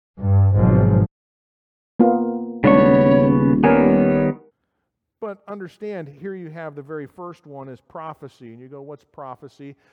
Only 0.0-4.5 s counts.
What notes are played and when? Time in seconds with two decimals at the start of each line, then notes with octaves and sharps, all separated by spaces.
0.18 G2
0.55 G#1 G#2 B2 F3 F#3
2.00 A#3 B3 F4
2.64 D#1 C#3 G#3 B3 D4 C#5 C#6
3.64 D#3 G3 B3 A#4 C#5 G#5